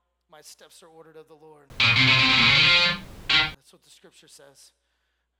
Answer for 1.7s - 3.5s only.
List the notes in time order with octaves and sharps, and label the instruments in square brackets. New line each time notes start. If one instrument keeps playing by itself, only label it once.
[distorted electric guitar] A#2
C3
C3
C3
C3
A#2
C#3
D#3
F3
D#3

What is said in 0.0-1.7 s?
my steps are ordered of the Lord.